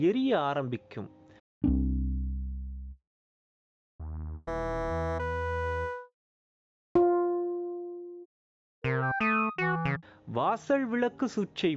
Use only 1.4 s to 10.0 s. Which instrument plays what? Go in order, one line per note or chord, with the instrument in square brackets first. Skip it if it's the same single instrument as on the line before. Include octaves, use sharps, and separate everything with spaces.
[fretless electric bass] C2 C4 D4
[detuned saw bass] D#2
[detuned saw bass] D#1 [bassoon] E3
[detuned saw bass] E2
[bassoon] B4
[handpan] F4
[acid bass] C3 [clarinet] A#4
[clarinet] G5
[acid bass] A3 [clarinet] D#6
[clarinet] E3 [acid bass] F#4
[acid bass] C#3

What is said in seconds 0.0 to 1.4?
எரிய ஆரம்பிக்கும்.